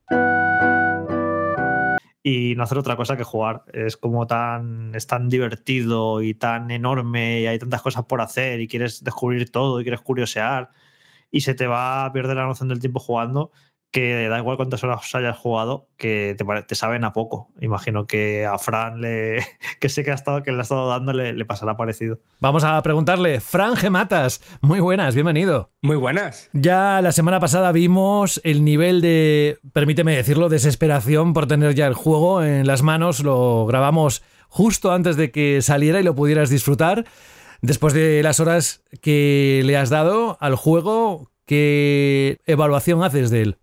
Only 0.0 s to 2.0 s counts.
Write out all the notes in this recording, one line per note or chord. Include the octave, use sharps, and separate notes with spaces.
G2 E3 B3 E4 F#5
G2 E3 B3 E4
G2 E3 B3 E4 D5
D2 C3 E3 G3 F#5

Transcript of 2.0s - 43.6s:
y no hacer otra cosa que jugar. Es como tan, es tan divertido y tan enorme y hay tantas cosas por hacer y quieres descubrir todo y quieres curiosear y se te va a perder la noción del tiempo jugando que da igual cuántas horas hayas jugado, que te, te saben a poco. Imagino que a Fran, le, que sé que, ha estado, que le ha estado dando, le, pasará parecido. Vamos a preguntarle, Fran Gematas, muy buenas, bienvenido. Muy buenas. Ya la semana pasada vimos el nivel de, permíteme decirlo, desesperación por tener ya el juego en las manos. Lo grabamos justo antes de que saliera y lo pudieras disfrutar. Después de las horas que le has dado al juego, ¿qué evaluación haces de él?